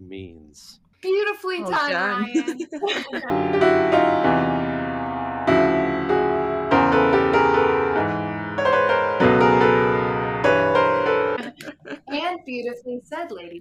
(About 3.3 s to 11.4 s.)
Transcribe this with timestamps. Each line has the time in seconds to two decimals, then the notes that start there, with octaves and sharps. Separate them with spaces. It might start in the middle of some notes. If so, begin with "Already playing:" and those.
Already playing: F#2 D3 F#3 F4 G4
3.53 G4
3.61 E4 F#4
3.92 D#4 F4
4.23 E2 C3 E3
5.47 D2 C#3 F3 E4 F#4
6.09 F#4 G#4
6.71 E2 C#3 E3 A#4 C5
6.92 A4 B4
7.13 G4 A4
7.33 G#4 A#4
7.54 A4 B4
7.96 G#2 E3
8.58 C#5
8.65 C5
8.73 B4 C#5
8.89 A#4 C5
9.20 C#2 B2 F#3 A4 B4
9.41 G#4 A#4
9.61 A4 B4
10.44 G2 E3 B4 C#5
10.75 A#4 C5
11.06 A4 B4